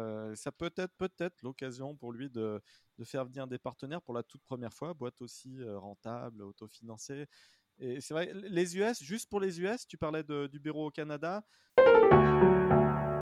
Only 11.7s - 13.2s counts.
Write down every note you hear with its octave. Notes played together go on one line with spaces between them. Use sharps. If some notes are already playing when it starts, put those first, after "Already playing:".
C5
A#4
A4
G4
D2 F#4
F#3
D2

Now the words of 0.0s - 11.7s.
Euh, ça peut être peut-être l'occasion pour lui de, faire venir des partenaires pour la toute première fois, boîte aussi euh, rentable, autofinancée. Et c'est vrai, les US, juste pour les US, tu parlais du bureau au Canada.